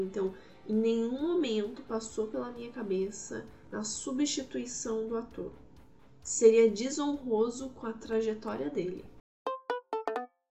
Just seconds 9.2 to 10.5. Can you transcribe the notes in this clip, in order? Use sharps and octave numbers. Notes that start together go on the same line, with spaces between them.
C5
B4
A4
A3
B3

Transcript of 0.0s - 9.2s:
Então, em nenhum momento passou pela minha cabeça a substituição do ator. Seria desonroso com a trajetória dele.